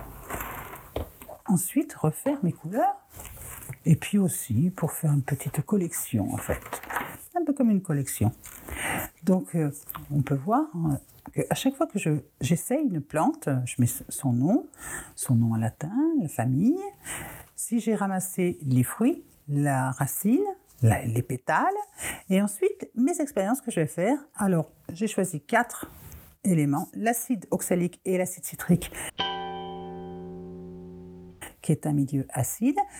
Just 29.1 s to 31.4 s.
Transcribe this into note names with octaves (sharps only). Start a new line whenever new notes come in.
F2 F#4 A4 D5 G5 B5